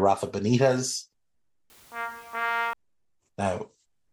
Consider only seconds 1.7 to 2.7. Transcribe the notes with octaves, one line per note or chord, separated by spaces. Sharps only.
A#3
A#3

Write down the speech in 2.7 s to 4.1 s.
Now,